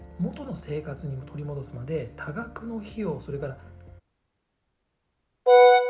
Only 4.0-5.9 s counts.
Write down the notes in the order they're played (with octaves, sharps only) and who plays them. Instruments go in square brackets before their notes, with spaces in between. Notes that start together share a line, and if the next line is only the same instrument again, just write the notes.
[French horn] B4 [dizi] F#5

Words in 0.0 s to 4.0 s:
元の生活にも取り戻すまで多額の費用それから